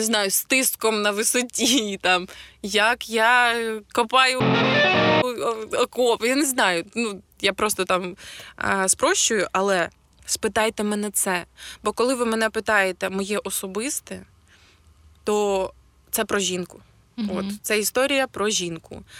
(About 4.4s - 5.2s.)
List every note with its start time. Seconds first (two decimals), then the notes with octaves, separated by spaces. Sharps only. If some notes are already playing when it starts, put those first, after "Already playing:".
Already playing: C3 F#3 A3
4.54 A#4
4.64 C5
4.74 D5
4.84 F#4
4.94 A#2 F#3 A#3 D#4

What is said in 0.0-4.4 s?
знаю, з тиском на висоті, там, як я копаю